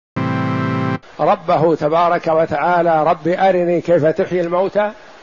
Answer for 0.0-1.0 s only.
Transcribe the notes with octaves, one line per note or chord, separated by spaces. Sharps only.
A2 C3 E3 G3 C4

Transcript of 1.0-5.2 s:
ربه تبارك وتعالى رب أرني كيف تحيي الموتى؟